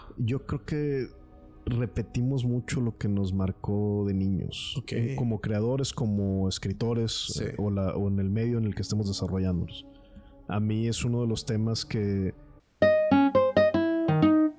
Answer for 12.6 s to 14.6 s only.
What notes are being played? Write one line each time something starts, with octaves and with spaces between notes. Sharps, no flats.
D#5
C#4
C5
D#5
E4
D#3
D#4